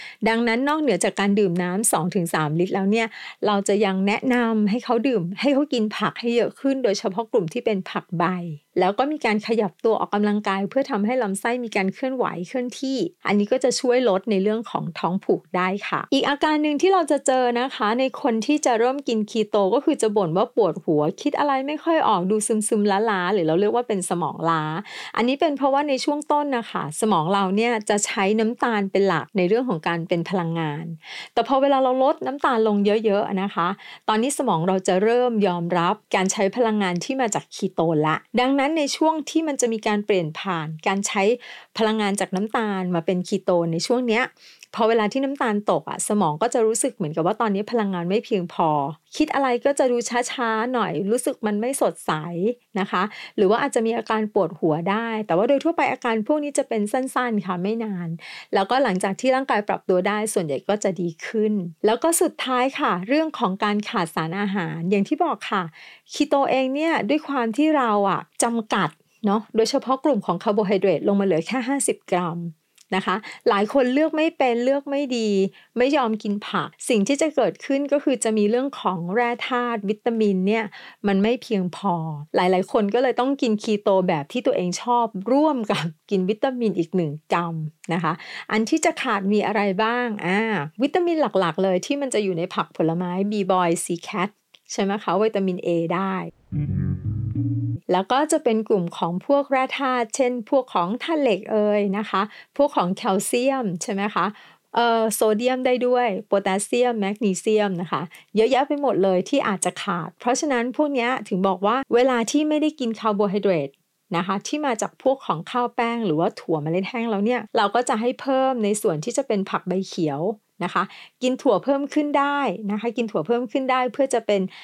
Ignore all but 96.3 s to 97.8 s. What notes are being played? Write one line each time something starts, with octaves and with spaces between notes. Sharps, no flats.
D#1 A#1 A2 D3
G1 C#2 F#2 C#3
C2 G#2
A#2 C#4 D4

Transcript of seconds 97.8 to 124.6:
แล้วก็จะเป็นกลุ่มของพวกแร่ธาตุเช่น พวกของธาตุเหล็กเอ่ยนะคะพวกของแคลเซียมใช่ไหมคะเอ่อโซเดียมได้ด้วยโพแทสเซียมแมกนีเซียมนะคะเยอะแยะไปหมดเลยที่อาจจะขาด เพราะฉะนั้นพวกนี้ถึงบอกว่าเวลาที่ไม่ได้กินคาร์โบไฮเดรตนะคะที่มาจากพวกของข้าวแป้งหรือว่าถั่วเมล็ดแห้งแล้วเนี่ย เราก็จะให้เพิ่มในส่วนที่จะเป็นผักใบเขียวนะคะกินถั่วเพิ่มขึ้นได้นะคะ กินถั่วเพิ่มขึ้นได้ เพื่อจะเป็น